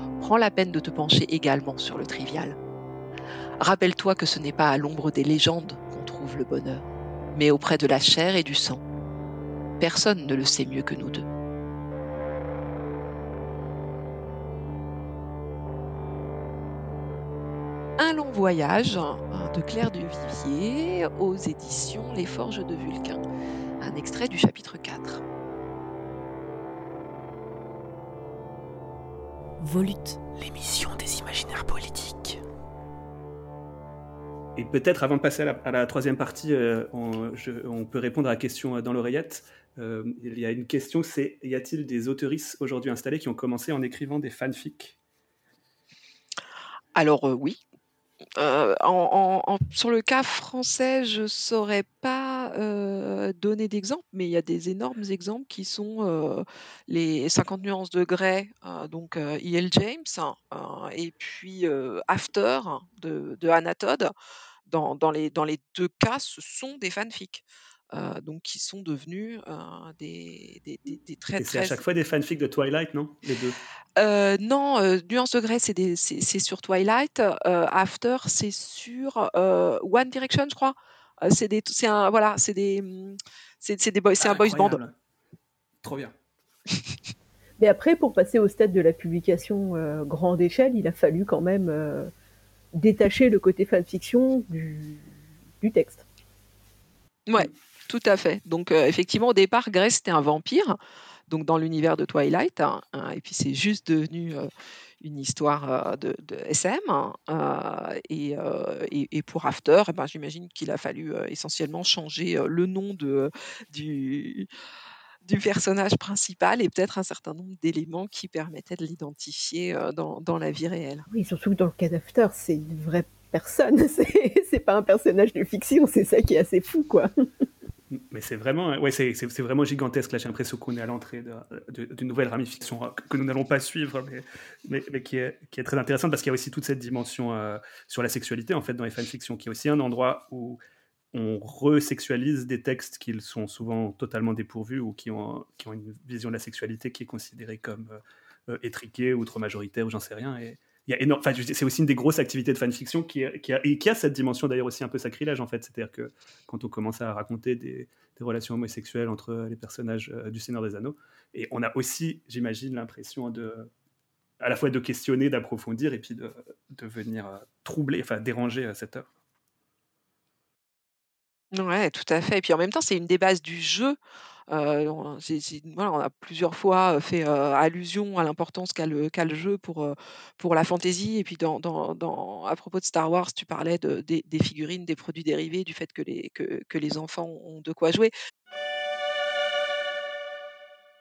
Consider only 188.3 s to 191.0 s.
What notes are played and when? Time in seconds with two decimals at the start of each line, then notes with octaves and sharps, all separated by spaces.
188.50 D5 F#5